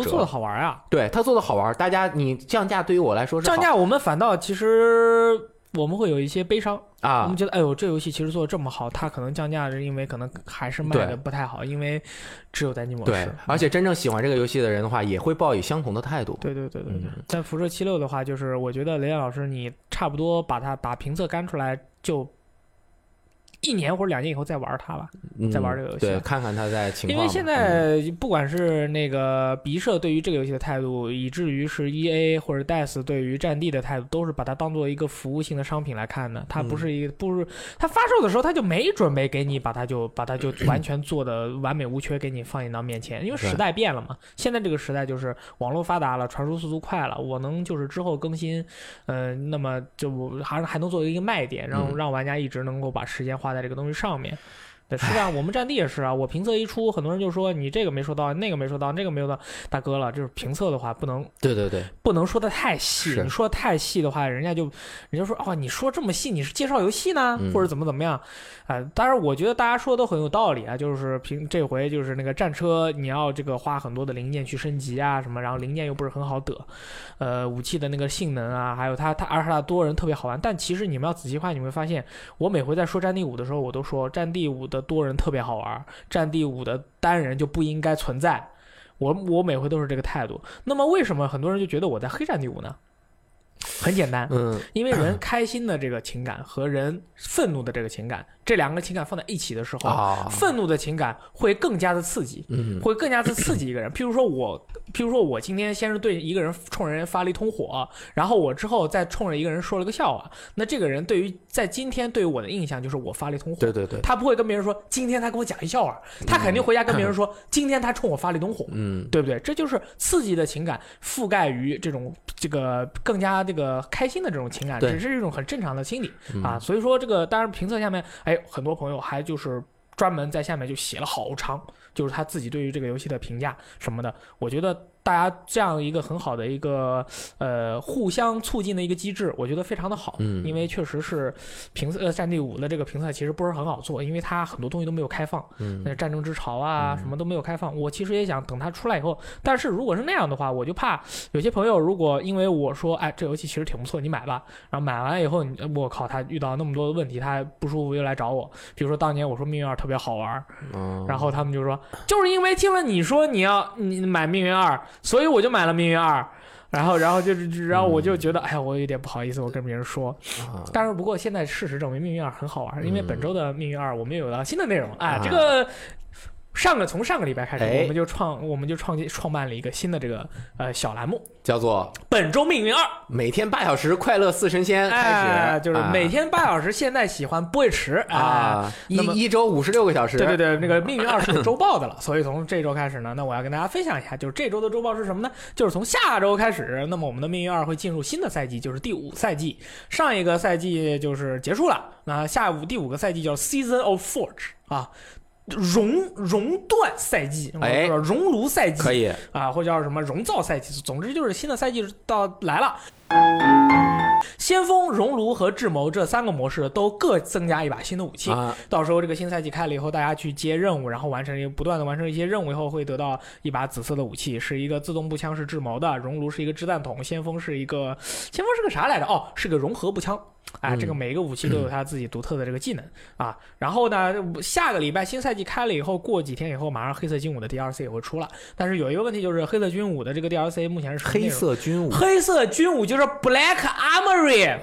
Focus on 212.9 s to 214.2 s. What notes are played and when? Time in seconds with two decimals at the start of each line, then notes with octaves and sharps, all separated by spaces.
213.11 E3 G#5 G#6
213.40 C#3 A5 A6
213.69 E2 C6 C7
213.99 A5 A6